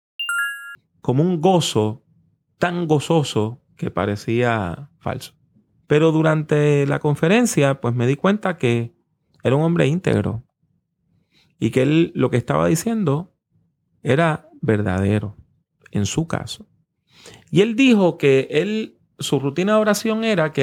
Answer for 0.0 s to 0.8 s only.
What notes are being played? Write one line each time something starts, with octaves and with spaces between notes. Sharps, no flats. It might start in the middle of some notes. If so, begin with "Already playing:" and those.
F7
F6
G#6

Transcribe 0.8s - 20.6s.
como un gozo tan gozoso que parecía falso. Pero durante la conferencia, pues me di cuenta que era un hombre íntegro y que él lo que estaba diciendo era verdadero en su caso. Y él dijo que él su rutina de oración era que